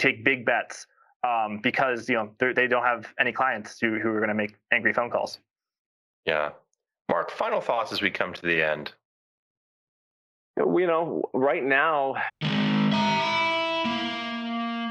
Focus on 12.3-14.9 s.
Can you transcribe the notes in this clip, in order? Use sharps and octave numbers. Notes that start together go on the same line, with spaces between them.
D#3 G#3
E5 A#5
E4
A#3